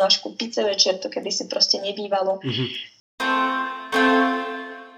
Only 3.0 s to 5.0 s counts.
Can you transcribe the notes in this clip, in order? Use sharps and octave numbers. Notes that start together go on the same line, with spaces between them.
A3 C4 F4
A3 C4 F4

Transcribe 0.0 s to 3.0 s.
nášku pice večer, to kedy si proste nebývalo. Mm-hmm.